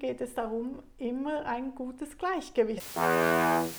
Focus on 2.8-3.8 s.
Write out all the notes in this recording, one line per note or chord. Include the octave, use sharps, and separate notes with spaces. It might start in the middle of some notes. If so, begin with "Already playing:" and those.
E2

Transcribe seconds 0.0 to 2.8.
geht es darum, immer ein gutes Gleichgewicht